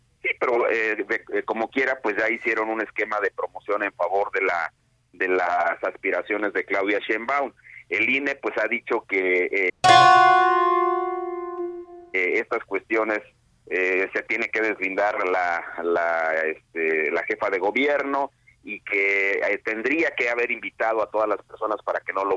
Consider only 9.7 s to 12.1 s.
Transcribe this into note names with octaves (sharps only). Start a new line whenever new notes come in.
F4 F#4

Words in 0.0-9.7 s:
Sí, pero eh, eh, como quiera, pues ya hicieron un esquema de promoción en favor de la de las aspiraciones de Claudia Sheinbaum. El INE pues ha dicho que